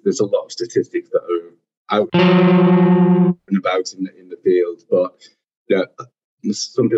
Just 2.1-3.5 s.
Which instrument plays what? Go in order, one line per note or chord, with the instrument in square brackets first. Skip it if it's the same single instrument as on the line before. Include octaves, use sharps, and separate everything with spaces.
[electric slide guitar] F3 F#3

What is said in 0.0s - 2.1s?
there's a lot of statistics that are out